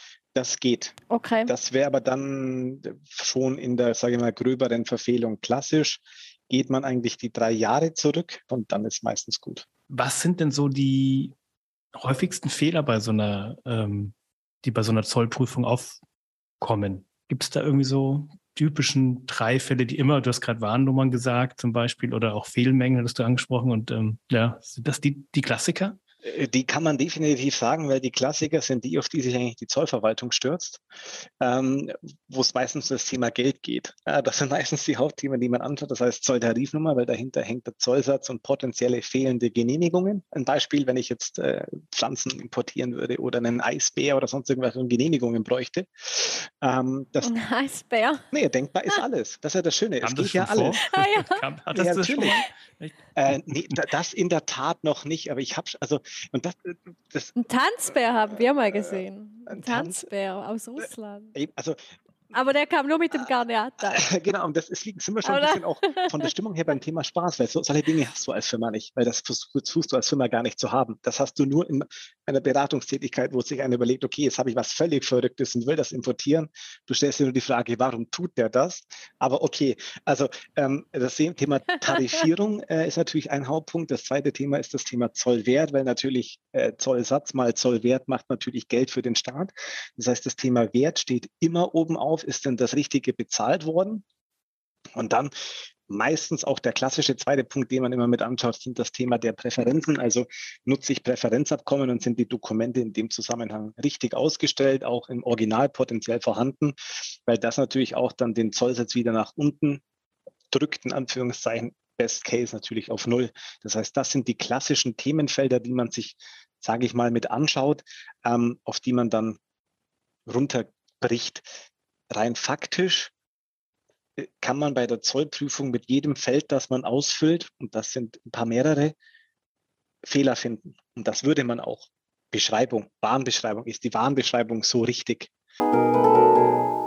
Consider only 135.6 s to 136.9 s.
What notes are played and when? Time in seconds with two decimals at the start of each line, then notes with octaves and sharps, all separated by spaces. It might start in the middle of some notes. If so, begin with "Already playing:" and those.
Already playing: B3 D#4 G#4
135.72 B2 A#4
135.94 A3 B4
136.04 A4
136.15 F#3 A#4
136.35 B2 G#4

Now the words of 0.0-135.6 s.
Das geht. Okay. Das wäre aber dann schon in der, sage ich mal, gröberen Verfehlung klassisch geht man eigentlich die drei Jahre zurück und dann ist meistens gut. Was sind denn so die häufigsten Fehler bei so einer, ähm, die bei so einer Zollprüfung aufkommen? Gibt es da irgendwie so typischen drei Fälle, die immer, du hast gerade Warnnummern gesagt zum Beispiel oder auch Fehlmengen hast du angesprochen und ähm, ja, sind das die, die Klassiker? Äh, die kann man definitiv sagen, weil die Klassiker sind die, auf die sich eigentlich die Zollverwaltung stürzt, ähm, wo es meistens um das Thema Geld geht. Äh, das sind meistens die Hauptthemen, die man anschaut. Das heißt Zolltarifnummer, weil dahinter hängt der Zollsatz und potenzielle fehlende Genehmigungen. Ein Beispiel, wenn ich jetzt äh, Pflanzen importieren würde oder einen Eisbär oder sonst irgendwas und Genehmigungen bräuchte. Ähm, das, Ein Eisbär? Nee, denkbar ist alles. Das ist ja das Schöne. es geht ja alles. Ah, ja. Kam, ja, natürlich. Äh, nee, das in der Tat noch nicht, aber ich habe also und das, das Ein Tanzbär haben wir mal gesehen. Ein Tanzbär aus Russland. Also aber der kam nur mit dem Garniata. genau, und das ist, sind wir schon ein bisschen auch von der Stimmung her beim Thema Spaß, weil so, solche Dinge hast du als Firma nicht, weil das versuchst du als Firma gar nicht zu haben. Das hast du nur in einer Beratungstätigkeit, wo sich einer überlegt, okay, jetzt habe ich was völlig Verrücktes und will das importieren. Du stellst dir nur die Frage, warum tut der das? Aber okay, also ähm, das Thema Tarifierung äh, ist natürlich ein Hauptpunkt. Das zweite Thema ist das Thema Zollwert, weil natürlich äh, Zollsatz mal Zollwert macht natürlich Geld für den Staat. Das heißt, das Thema Wert steht immer oben auf auf, ist denn das Richtige bezahlt worden? Und dann meistens auch der klassische zweite Punkt, den man immer mit anschaut, sind das Thema der Präferenzen. Also nutze ich Präferenzabkommen und sind die Dokumente in dem Zusammenhang richtig ausgestellt, auch im Original potenziell vorhanden, weil das natürlich auch dann den Zollsatz wieder nach unten drückt in Anführungszeichen Best Case natürlich auf Null. Das heißt, das sind die klassischen Themenfelder, die man sich, sage ich mal, mit anschaut, ähm, auf die man dann runterbricht. Rein faktisch äh, kann man bei der Zollprüfung mit jedem Feld, das man ausfüllt, und das sind ein paar mehrere, Fehler finden. Und das würde man auch. Beschreibung, Warenbeschreibung, ist die Warenbeschreibung so richtig?